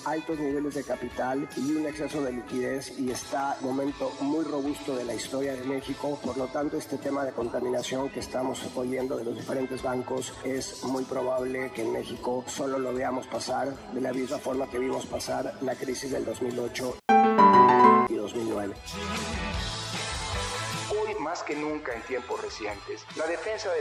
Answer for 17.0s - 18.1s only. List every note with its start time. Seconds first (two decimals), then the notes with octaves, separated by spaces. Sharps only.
17.09 A3 G5
17.23 A3
17.38 G2 B5
17.53 B2 B5
17.68 B2 A5
17.79 B5
17.84 A3 C6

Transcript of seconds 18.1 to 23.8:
y 2009 hoy más que nunca en tiempos recientes, la defensa de